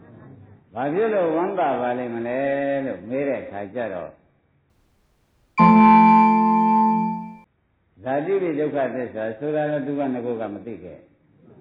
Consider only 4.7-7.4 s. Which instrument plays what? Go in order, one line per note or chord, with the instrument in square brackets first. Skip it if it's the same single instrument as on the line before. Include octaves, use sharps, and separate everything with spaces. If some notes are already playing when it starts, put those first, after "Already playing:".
[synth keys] F3 A3 A5 C6 D7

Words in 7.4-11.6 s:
ဇာတိပိဒုက္ခသစ္စာဆိုတာလည်းသူကငကိုကမသိခဲ့